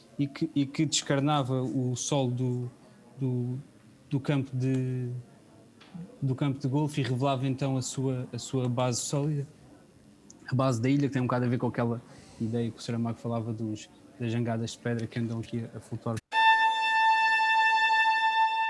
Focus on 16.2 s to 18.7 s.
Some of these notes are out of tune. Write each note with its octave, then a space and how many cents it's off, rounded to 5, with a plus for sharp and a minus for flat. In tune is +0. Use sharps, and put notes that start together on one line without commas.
A5 +15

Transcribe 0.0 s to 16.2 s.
e que, e que descarnava o sol do, do, do campo de, do campo de golfe e revelava então a sua, a sua base sólida, a base da ilha, que tem um bocado a ver com aquela ideia que o Saramago falava dos, das jangadas de pedra que andam aqui a flutuar